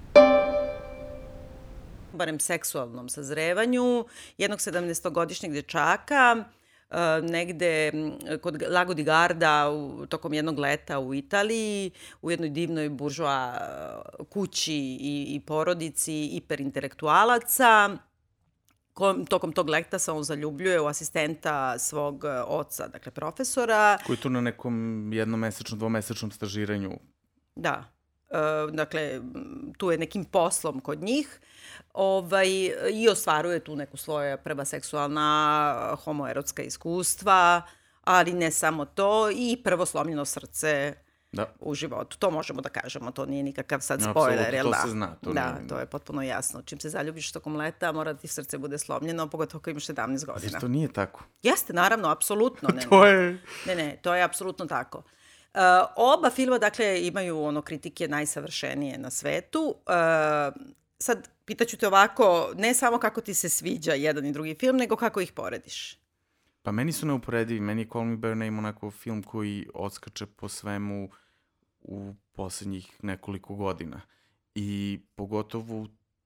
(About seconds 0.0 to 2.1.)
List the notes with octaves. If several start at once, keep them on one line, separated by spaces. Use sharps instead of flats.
C4 D5